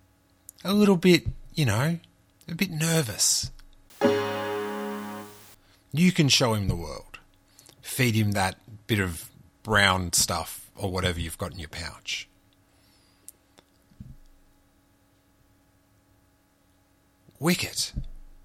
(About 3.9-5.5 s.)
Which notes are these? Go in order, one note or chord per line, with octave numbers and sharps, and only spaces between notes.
G#2 G#3 C#4 G#4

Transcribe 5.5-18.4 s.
You can show him the world. Feed him that bit of brown stuff or whatever you've got in your pouch. Wicket